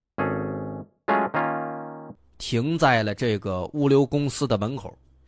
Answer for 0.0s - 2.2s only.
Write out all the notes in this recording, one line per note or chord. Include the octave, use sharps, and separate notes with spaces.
G#1 C#4 G#4 A4
F#3 G#3 A3 C#4 F4 G#4
D#3 A#3 C#4 F4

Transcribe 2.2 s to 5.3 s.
停在了这个物流公司的门口，